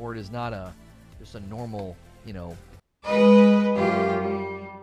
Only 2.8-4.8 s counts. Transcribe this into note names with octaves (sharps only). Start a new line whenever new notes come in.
G#3 B4 D#5
F#2 F4 G4
G3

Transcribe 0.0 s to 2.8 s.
word is not a just a normal, you know,